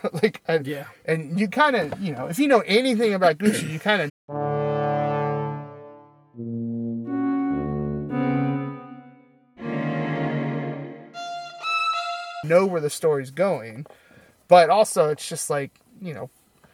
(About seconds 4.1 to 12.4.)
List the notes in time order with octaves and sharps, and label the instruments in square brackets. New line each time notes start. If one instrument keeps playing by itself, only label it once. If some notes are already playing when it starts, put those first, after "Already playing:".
[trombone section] A2 D3
[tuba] A#2
[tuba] C#4 [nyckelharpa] F#4
[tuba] D2
[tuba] C#3 [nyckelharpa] B3 C4
[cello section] D3 D#3 G#3 A#3 C#4 F4
[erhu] F5
E6
F5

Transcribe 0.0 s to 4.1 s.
like, I, Yeah. And you kind of, you know, if you know anything about Gucci, you kind of